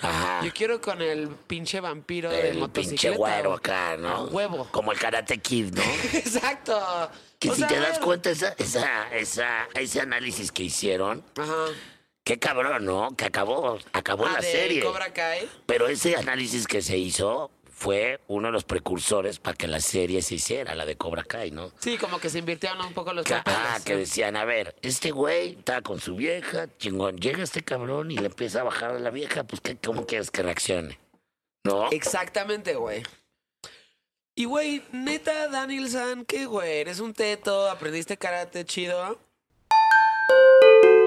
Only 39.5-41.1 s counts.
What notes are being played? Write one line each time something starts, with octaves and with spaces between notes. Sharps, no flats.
A5
G6
C5
A4
F#4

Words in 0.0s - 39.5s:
ajá. Yo quiero con el pinche vampiro de El motocicleta. pinche güero acá, ¿no? A huevo. Como el Karate Kid, ¿no? Exacto. Que O si sea, te das cuenta, esa, esa, esa, ese análisis que hicieron, Ajá. Qué cabrón, ¿no? Que acabó, acabó la serie. Cobra Kai. Pero ese análisis que se hizo fue uno de los precursores para que la serie se hiciera, la de Cobra Kai, ¿no? Sí, como que se invirtieron un poco los Que, papeles. ah, que decían, a ver, este güey está con su vieja, chingón, llega este cabrón y le empieza a bajar a la vieja, pues ¿qué, ¿cómo quieres que reaccione? ¿No? Exactamente, güey. Y, güey, neta, Danielson, ¿qué, güey? Eres un teto, aprendiste karate chido.